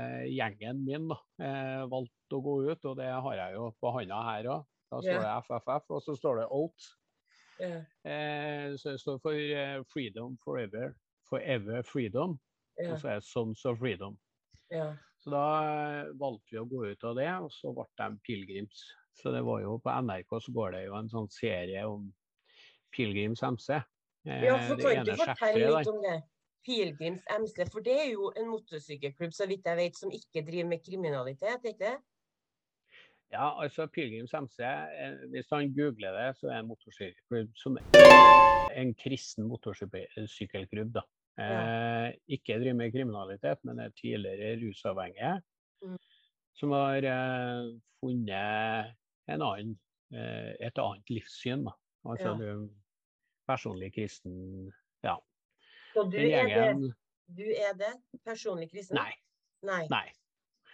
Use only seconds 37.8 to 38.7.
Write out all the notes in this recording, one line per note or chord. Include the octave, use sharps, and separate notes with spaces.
D5
C#5
C6
A5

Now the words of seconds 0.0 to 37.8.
gjengen min da, eh, valgt å gå ut, og det har jeg jo på handa her òg. Da står det FFF, og så står det OAT. Yeah. Eh, så det står for eh, Freedom Forever. Forever Freedom. Yeah. Og så er det Sons of Freedom. Så da eh, valgte vi å gå ut av det, og så ble de pilegrims. Så det var jo på NRK så går det jo en sånn serie om Pilegrims MC. Eh, Ja, for kan du fortelle litt om det? Pilgrims MC, for det er jo en motorsykkelklubb så vidt jeg vet, som ikke driver med kriminalitet, ikke det? Ja, altså Pilegrims MC, eh, hvis han googler det, så er det en motorsykkelklubb som